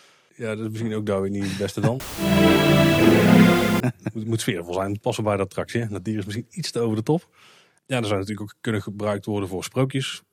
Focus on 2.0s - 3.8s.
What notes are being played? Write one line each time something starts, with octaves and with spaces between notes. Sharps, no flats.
F2 D3 G3 E4 E5
A2 F3 G#3 B3
F4 F5